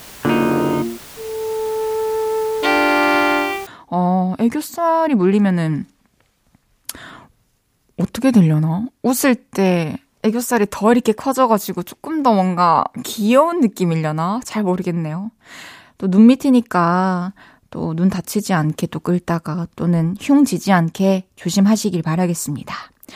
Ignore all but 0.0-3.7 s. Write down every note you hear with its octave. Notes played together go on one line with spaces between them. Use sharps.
F#1 D3 A#3 D#4 F4
A4
D4 F4 G4